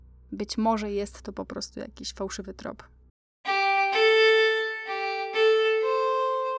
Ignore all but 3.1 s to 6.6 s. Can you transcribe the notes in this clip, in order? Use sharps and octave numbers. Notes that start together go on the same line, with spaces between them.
G4
A4
G4
A4
C5